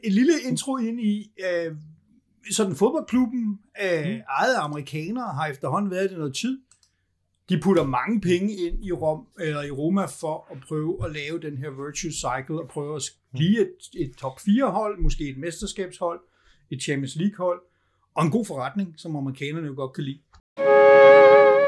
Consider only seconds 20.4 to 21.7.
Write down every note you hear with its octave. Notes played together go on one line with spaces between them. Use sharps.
G#4 C#5